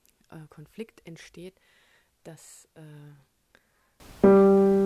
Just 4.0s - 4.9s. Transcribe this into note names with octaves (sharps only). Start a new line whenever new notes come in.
G3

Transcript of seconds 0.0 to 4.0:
äh, Konflikt entsteht, dass äh,